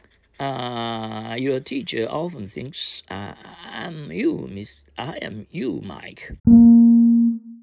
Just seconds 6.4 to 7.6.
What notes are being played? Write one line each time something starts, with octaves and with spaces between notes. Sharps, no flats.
A#3